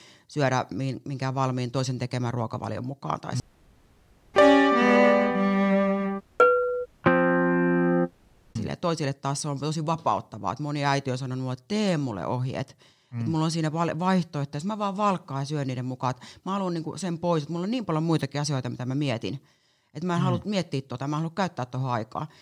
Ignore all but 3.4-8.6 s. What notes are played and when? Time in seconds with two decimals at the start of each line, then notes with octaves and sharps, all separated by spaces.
4.36 C#4 G4 D5
4.74 G#3 B3
5.32 G3
6.40 B4
7.06 F3 C4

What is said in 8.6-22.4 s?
sille. Toisille taas se on tosi vapauttavaa. Että moni äiti on sanonut, että tee mulle ohjeet. Mm. Että mulla on siinä vaihtoehtoja, mä vaan valkkaan ja syön niiden mukaan. Mä haluan niinku sen pois, että mulla on niin paljon muitakin asioita, mitä mä mietin. Että mä en mm. halua miettiä tuota, mä en halua käyttää tuohon aikaa.